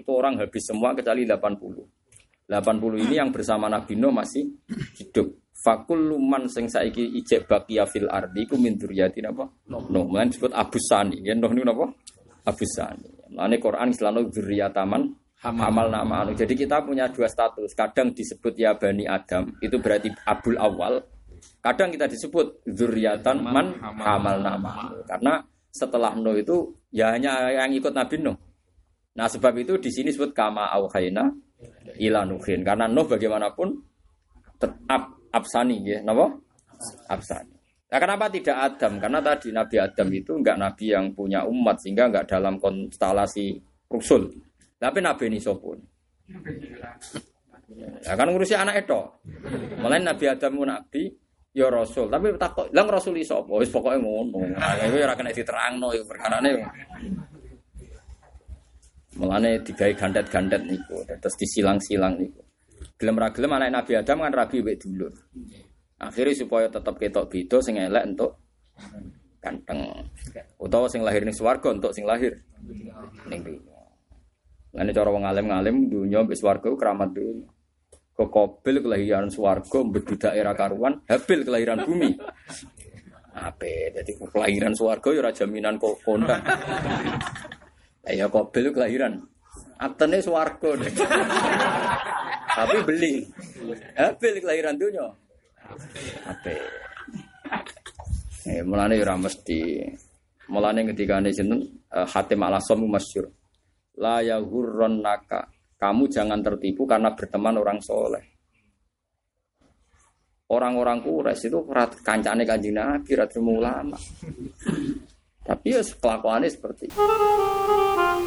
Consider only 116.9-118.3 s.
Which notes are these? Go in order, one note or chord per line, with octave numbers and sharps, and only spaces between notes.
G#4
A4
G#4
G4
G#4
G4
F4